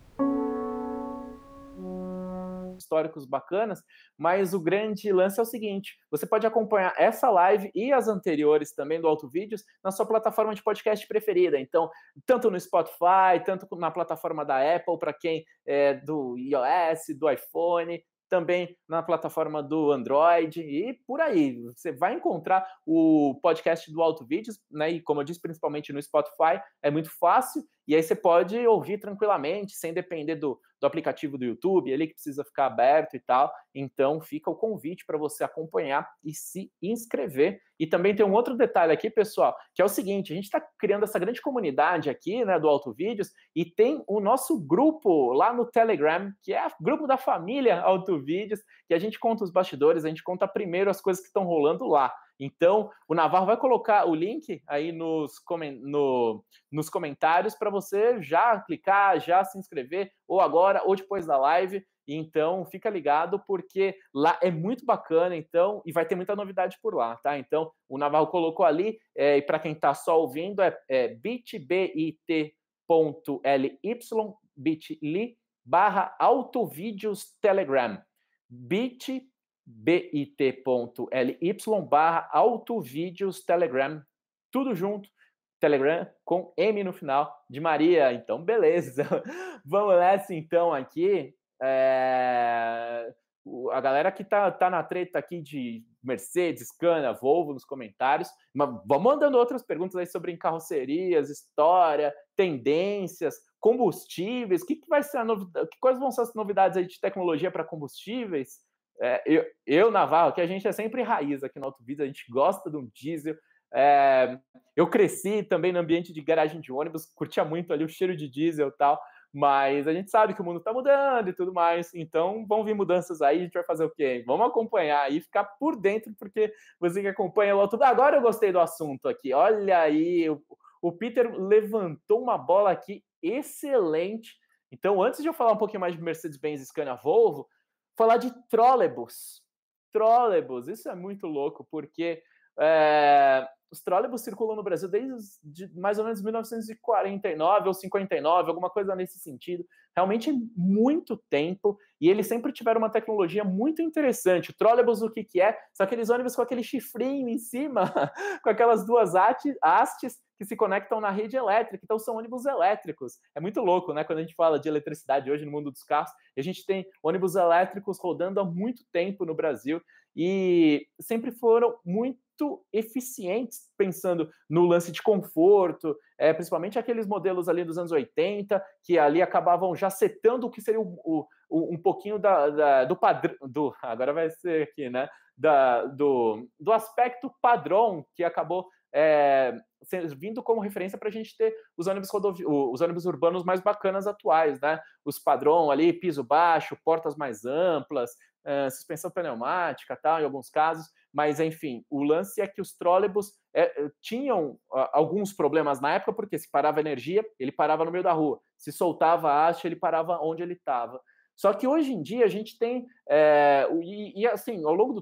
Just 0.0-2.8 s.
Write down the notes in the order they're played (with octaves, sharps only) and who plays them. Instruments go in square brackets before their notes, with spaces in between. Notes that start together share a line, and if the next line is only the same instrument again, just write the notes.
[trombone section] B3 A4 [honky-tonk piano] C#4
[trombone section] F#3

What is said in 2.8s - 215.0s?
históricos bacanas. Mas o grande lance é o seguinte: você pode acompanhar essa live e as anteriores também do Auto Vídeos na sua plataforma de podcast preferida. Então, tanto no Spotify, tanto na plataforma da Apple, para quem é do iOS, do iPhone também na plataforma do Android e por aí. Você vai encontrar o podcast do Auto Vídeos, né? E como eu disse, principalmente no Spotify, é muito fácil. E aí você pode ouvir tranquilamente, sem depender do, do aplicativo do YouTube, ali que precisa ficar aberto e tal. Então fica o convite para você acompanhar e se inscrever. E também tem um outro detalhe aqui, pessoal, que é o seguinte: a gente está criando essa grande comunidade aqui, né, do Auto Vídeos, e tem o nosso grupo lá no Telegram, que é o grupo da família Auto Vídeos, que a gente conta os bastidores, a gente conta primeiro as coisas que estão rolando lá. Então, o Navarro vai colocar o link aí nos, no, nos comentários para você já clicar, já se inscrever, ou agora, ou depois da live. Então, fica ligado, porque lá é muito bacana, então, e vai ter muita novidade por lá, tá? Então, o Navarro colocou ali, é, e para quem está só ouvindo, é, é bit.ly, bit.ly, barra autovídeos telegram, bit.ly barra autovídeos telegram, tudo junto, telegram com M no final de Maria. Então, beleza. Vamos nessa então aqui. É... A galera que tá, tá na treta aqui de Mercedes, Scania, Volvo nos comentários. Mas vamos mandando outras perguntas aí sobre carrocerias, história, tendências, combustíveis. Que, que vai ser a novidade? Quais vão ser as novidades aí de tecnologia para combustíveis? É, eu, eu, Navarro, que a gente é sempre raiz aqui no Auto a gente gosta de um diesel. É, eu cresci também no ambiente de garagem de ônibus, curtia muito ali o cheiro de diesel e tal, mas a gente sabe que o mundo está mudando e tudo mais, então vão vir mudanças aí, a gente vai fazer o quê? Vamos acompanhar e ficar por dentro, porque você que acompanha o Auto Agora eu gostei do assunto aqui, olha aí, o, o Peter levantou uma bola aqui excelente Então, antes de eu falar um pouquinho mais de Mercedes-Benz, Scania, Volvo, falar de trolebus. Trolebus, isso é muito louco, porque é, os trólebus circulam no Brasil desde mais ou menos 1949 ou 59, alguma coisa nesse sentido. Realmente muito tempo. E eles sempre tiveram uma tecnologia muito interessante. O trólebus, o que, que é? São aqueles ônibus com aquele chifrinho em cima, com aquelas duas hastes que se conectam na rede elétrica. Então, são ônibus elétricos. É muito louco, né? Quando a gente fala de eletricidade hoje no mundo dos carros, a gente tem ônibus elétricos rodando há muito tempo no Brasil e sempre foram muito muito eficientes, pensando no lance de conforto, é, principalmente aqueles modelos ali dos anos 80, que ali acabavam já setando o que seria o, o, um pouquinho da, da, do padrão, do, agora vai ser aqui, né, da, do, do aspecto padrão que acabou é, servindo como referência para a gente ter os ônibus, rodovi os ônibus urbanos mais bacanas atuais, né? Os padrão ali, piso baixo, portas mais amplas, uh, suspensão pneumática, tal, em alguns casos. Mas, enfim, o lance é que os trólebus é, tinham uh, alguns problemas na época, porque se parava energia, ele parava no meio da rua. Se soltava a haste, ele parava onde ele estava. Só que hoje em dia a gente tem, é, e, e, assim, ao longo do